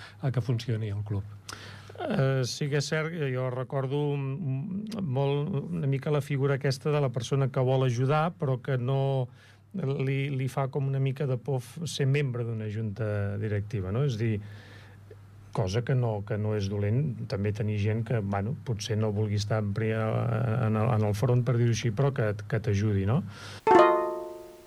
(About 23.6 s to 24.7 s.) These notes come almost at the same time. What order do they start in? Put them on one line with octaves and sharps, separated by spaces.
A4 F#4 F4 D#5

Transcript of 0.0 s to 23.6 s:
a que funcioni el club. Uh, sí que és cert, jo recordo molt una mica la figura aquesta de la persona que vol ajudar però que no, li, li fa com una mica de por ser membre d'una junta directiva, no? És dir, cosa que no, que no és dolent també tenir gent que, bueno, potser no vulgui estar en, en, el, en el front per dir-ho així, però que, que t'ajudi, no?